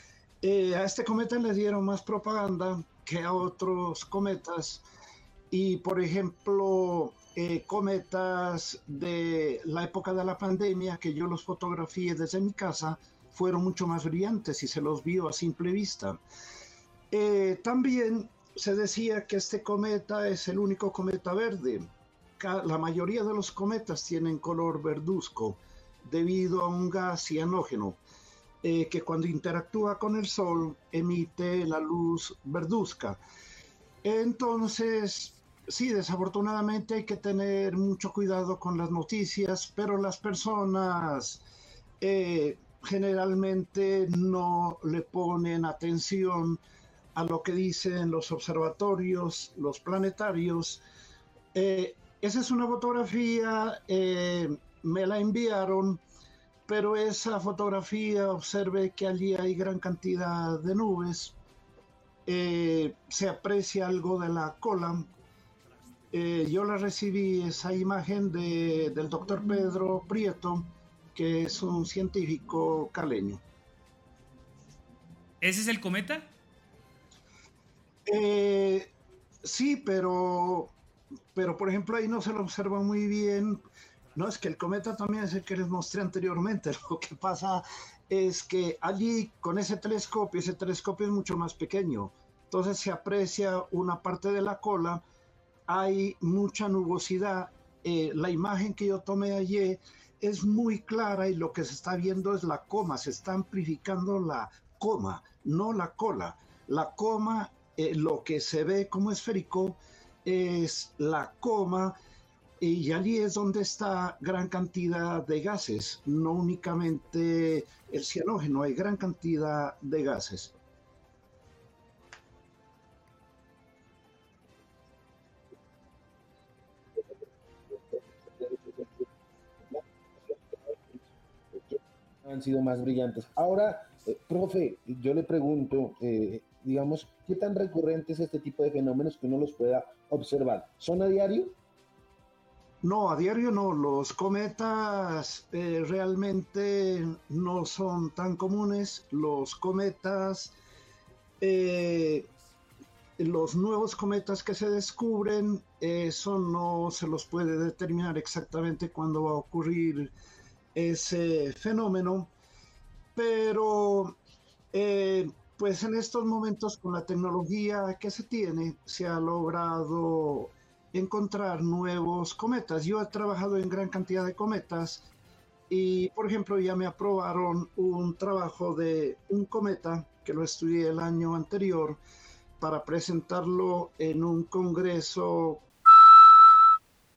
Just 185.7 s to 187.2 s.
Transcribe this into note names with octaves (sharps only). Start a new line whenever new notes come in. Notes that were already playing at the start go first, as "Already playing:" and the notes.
E6